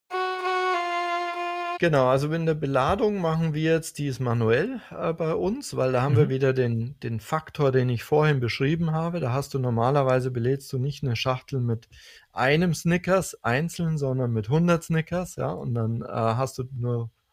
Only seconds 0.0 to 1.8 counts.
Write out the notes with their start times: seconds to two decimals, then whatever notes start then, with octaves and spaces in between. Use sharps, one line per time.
0.11 F#4
0.43 F#4
0.73 F4
1.37 F4